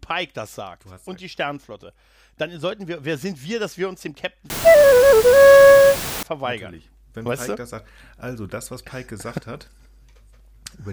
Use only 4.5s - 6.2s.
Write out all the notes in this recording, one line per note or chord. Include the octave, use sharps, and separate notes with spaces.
E5
D5
C#5
B4
C#5
A4
B4
C#5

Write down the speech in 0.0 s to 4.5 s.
Pike das sagt und die Sternenflotte, dann sollten wir, wer sind wir, dass wir uns dem Captain